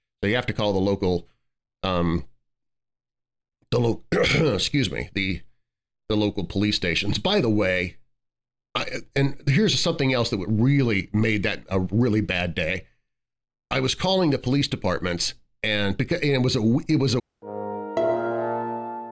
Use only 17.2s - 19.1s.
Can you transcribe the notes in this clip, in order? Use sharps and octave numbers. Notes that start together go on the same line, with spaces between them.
G#2 A#4
A#2 F4 G#4 E5 F5
A5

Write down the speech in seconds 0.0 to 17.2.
So you have to call the local, um, the lo- excuse me, the, the local police stations. By the way, I, and here's something else that really made that a really bad day. I was calling the police departments and because and it was a it was a